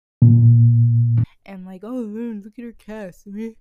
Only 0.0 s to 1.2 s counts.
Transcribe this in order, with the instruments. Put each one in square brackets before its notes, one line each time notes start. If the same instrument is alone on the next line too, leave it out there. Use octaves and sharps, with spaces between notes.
[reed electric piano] A#2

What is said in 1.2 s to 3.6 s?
and, like, oh, look at her cast.